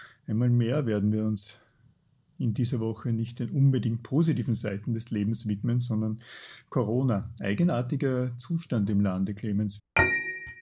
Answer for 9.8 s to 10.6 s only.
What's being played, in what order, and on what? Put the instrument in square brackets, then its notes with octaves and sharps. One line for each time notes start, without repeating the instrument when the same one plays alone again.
[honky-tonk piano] A#6 D7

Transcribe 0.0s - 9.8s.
Einmal mehr werden wir uns in dieser Woche nicht den unbedingt positiven Seiten des Lebens widmen, sondern Corona. Eigenartiger Zustand im Lande, Clemens.